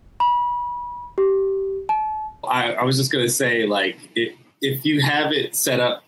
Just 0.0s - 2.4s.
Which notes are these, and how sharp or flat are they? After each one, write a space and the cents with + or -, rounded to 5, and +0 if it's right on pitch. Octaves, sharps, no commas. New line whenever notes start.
B5 -30
G4 -15
A5 -35